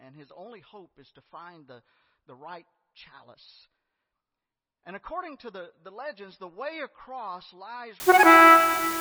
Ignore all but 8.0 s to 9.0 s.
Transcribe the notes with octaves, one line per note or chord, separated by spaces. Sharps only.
F#4
F#5
G#5
E4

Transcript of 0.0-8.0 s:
and his only hope is to find the, the right chalice and according to the, the legends, the way across lies